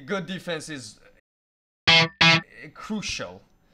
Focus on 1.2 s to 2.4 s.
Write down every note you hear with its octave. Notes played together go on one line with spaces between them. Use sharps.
E3
E3